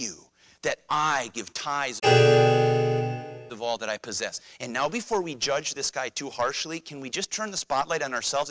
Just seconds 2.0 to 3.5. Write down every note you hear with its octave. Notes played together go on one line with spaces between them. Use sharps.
B2 D3 D4 G4 G#4 D5